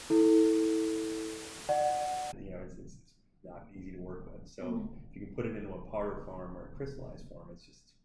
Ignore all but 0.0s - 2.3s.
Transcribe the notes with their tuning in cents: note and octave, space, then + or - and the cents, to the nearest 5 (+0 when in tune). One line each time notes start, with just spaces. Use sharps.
E4 -20 A4 +0
D5 +30 F#5 +0